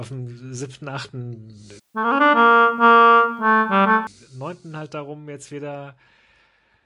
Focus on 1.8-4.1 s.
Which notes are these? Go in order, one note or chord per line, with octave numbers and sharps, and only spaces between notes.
A3
A#3
C#4
D4
A#3
A#3
A3
G3
A3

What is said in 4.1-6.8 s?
neunten halt darum jetzt wieder.